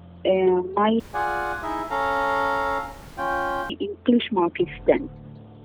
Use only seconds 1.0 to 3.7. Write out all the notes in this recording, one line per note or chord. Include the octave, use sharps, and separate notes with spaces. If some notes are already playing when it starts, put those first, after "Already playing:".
F4 G#4 D5 F#5 G#5
D#4 E4 G#4 D#5 E5
C#4 A4 F5 A#5
C#4 F4 G5